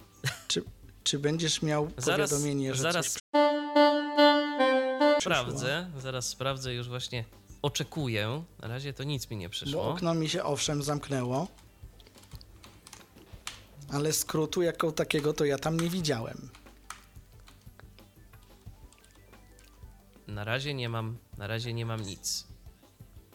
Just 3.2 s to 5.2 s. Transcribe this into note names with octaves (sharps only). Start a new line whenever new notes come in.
D4
D4
D4
C4
D4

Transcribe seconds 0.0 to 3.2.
Czy, czy będziesz miał Zaraz, powiadomienie, że zaraz przyszło?